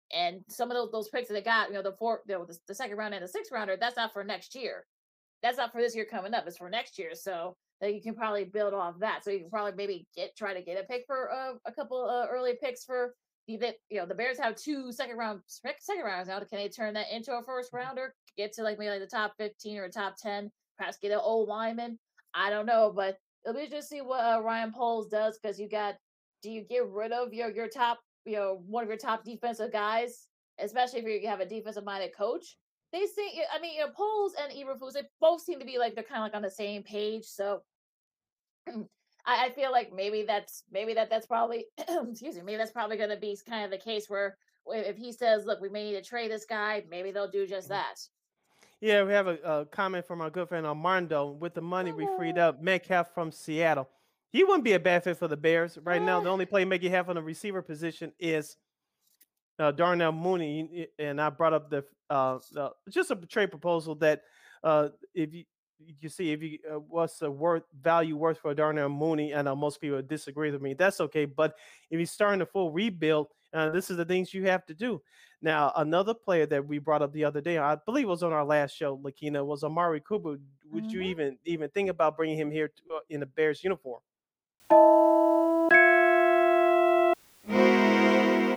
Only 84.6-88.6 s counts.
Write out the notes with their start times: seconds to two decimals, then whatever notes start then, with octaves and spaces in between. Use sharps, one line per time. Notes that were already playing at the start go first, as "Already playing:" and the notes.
84.70 E4 D#5 A5
85.71 F4 E5 G#6 C#7
87.49 G#3 B3 E4 F#4 A#4 C5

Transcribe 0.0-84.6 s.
and some of those those picks that they got, you know, the four, you know, the, the second round and the sixth rounder, that's not for next year. That's not for this year coming up. It's for next year. So that you can probably build off that. So you can probably maybe get try to get a pick for uh, a couple uh, early picks for the that you know the Bears have two second round sec- second rounds now. Can they turn that into a first rounder? Get to like maybe like the top fifteen or top ten? Perhaps get an old lineman. I don't know, but it'll be just see what uh, Ryan Poles does because you got. Do you get rid of your your top you know one of your top defensive guys, especially if you have a defensive minded coach? They say I mean you know Poles and Eberflus they both seem to be like they're kind of like on the same page. So I, I feel like maybe that's maybe that that's probably excuse me maybe that's probably going to be kind of the case where if he says look we may need to trade this guy maybe they'll do just that Yeah, we have a, a comment from our good friend Armando. With the money we freed up, Metcalf from Seattle. He wouldn't be a bad fit for the Bears right now. The only playmaker you have on the receiver position is uh, Darnell Mooney, and I brought up the, uh, the just a trade proposal that uh, if you you see if you uh, what's the worth value worth for Darnell Mooney, And know most people disagree with me. That's okay, but if you're starting a full rebuild, uh, this is the things you have to do. Now, another player that we brought up the other day, I believe it was on our last show, Lakina, was Amari Cooper. Would you even even think about bringing him here to, uh, in a Bears uniform?